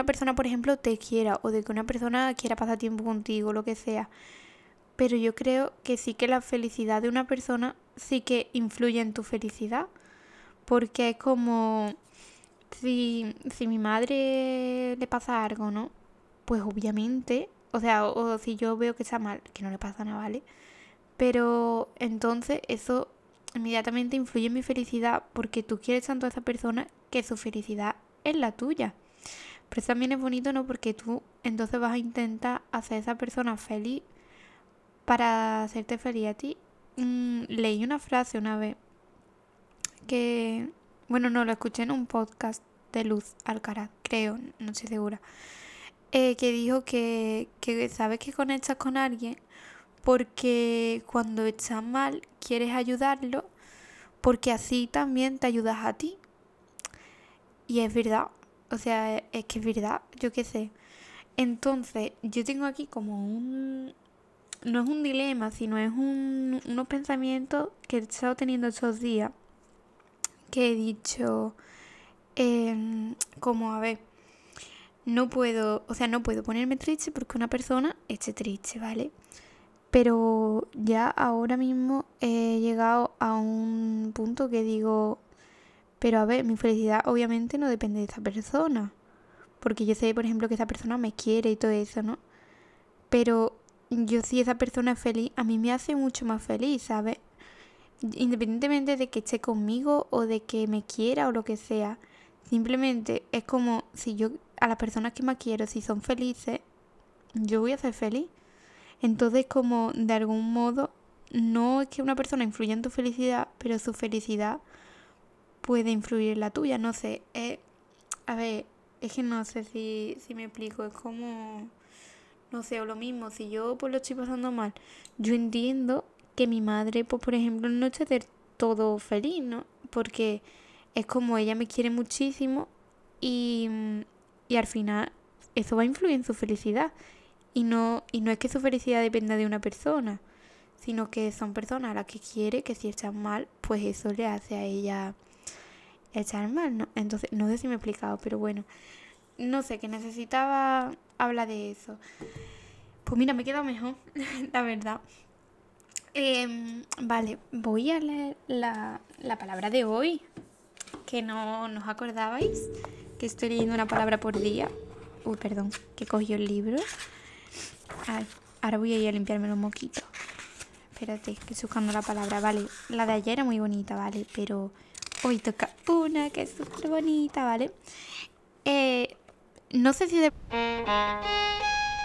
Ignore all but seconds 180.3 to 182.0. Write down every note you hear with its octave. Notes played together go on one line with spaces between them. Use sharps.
A#3
G#3
G#4
G#5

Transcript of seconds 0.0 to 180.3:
persona, por ejemplo, te quiera o de que una persona quiera pasar tiempo contigo, lo que sea. Pero yo creo que sí que la felicidad de una persona sí que influye en tu felicidad. Porque es como si, si mi madre le pasa algo, ¿no? Pues obviamente, o sea, o, si yo veo que está mal, que no le pasa nada, ¿vale? Pero entonces eso inmediatamente influye en mi felicidad porque tú quieres tanto a esa persona que su felicidad es la tuya. Pero también es bonito, ¿no? Porque tú entonces vas a intentar hacer a esa persona feliz para hacerte feliz a ti Leí una frase una vez que, bueno, no, lo escuché en un podcast de Luz Alcaraz, creo, no estoy segura, eh, que dijo que, que sabes que conectas con alguien porque cuando estás mal quieres ayudarlo porque así también te ayudas a ti. Y es verdad, o sea, es que es verdad, yo qué sé. Entonces, yo tengo aquí como un, no es un dilema, sino es un, unos pensamientos que he estado teniendo estos días, que he dicho, em, como, a ver, no puedo, o sea, no puedo ponerme triste porque una persona esté triste, ¿vale? Pero ya ahora mismo he llegado a un punto que digo, pero a ver, mi felicidad obviamente no depende de esa persona. Porque yo sé, por ejemplo, que esa persona me quiere y todo eso, ¿no? Pero yo si esa persona es feliz, a mí me hace mucho más feliz, ¿sabes? Independientemente de que esté conmigo o de que me quiera o lo que sea. Simplemente es como si yo a las personas que más quiero, si son felices, yo voy a ser feliz. Entonces como de algún modo, no es que una persona influya en tu felicidad, pero su felicidad puede influir en la tuya. No sé, a ver, es que no sé si, si me explico, es como no sé, o lo mismo, si yo pues lo estoy pasando mal, yo entiendo que mi madre, pues por ejemplo, no esté del todo feliz, ¿no? Porque es como ella me quiere muchísimo y, y al final eso va a influir en su felicidad. Y no, y no es que su felicidad dependa de una persona, sino que son personas a las que quiere que si están mal, pues eso le hace a ella echar mal, ¿no? Entonces, no sé si me he explicado, pero bueno, no sé, que necesitaba hablar de eso. Pues mira, me queda mejor, la verdad. Em, vale, voy a leer la, la palabra de hoy, que no nos acordabais, que estoy leyendo una palabra por día. Uy, perdón, que cogió el libro. ahora voy a ir a limpiarme los moquitos. Espérate, que estoy buscando la palabra. Vale, la de ayer era muy bonita, ¿vale? Pero hoy toca una que es súper bonita, ¿vale? Eh, no sé si se